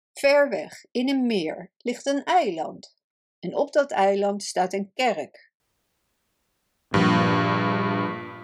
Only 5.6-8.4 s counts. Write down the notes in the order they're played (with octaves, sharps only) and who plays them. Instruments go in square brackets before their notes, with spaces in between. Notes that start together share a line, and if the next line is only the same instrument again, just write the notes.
[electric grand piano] G2 [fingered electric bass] A#2 F3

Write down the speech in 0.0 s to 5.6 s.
Ver weg, in een meer, ligt een eiland. En op dat eiland staat een kerk.